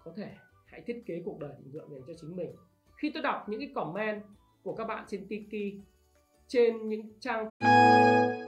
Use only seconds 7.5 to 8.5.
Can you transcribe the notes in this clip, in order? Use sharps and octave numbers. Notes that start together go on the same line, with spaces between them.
A2 B3 G#5